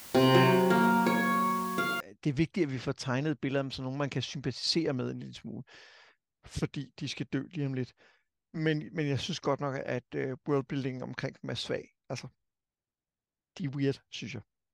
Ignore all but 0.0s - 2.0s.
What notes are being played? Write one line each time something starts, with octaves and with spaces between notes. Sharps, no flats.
C3
F#3
A#3
C#5
F5